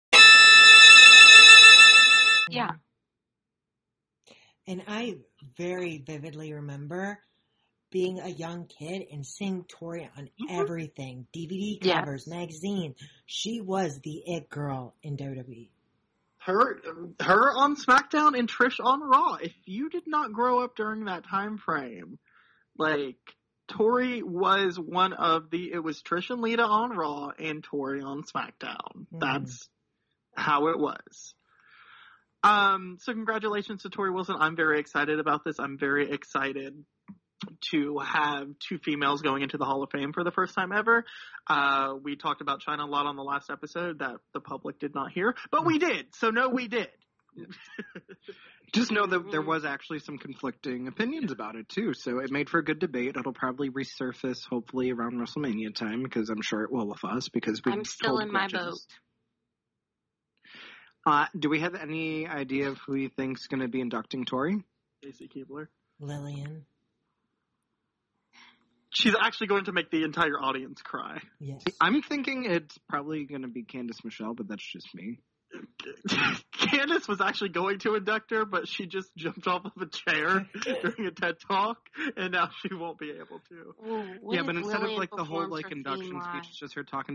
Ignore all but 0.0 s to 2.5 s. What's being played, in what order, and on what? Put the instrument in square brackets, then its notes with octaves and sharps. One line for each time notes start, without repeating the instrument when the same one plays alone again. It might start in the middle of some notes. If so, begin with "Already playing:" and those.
[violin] E6 A6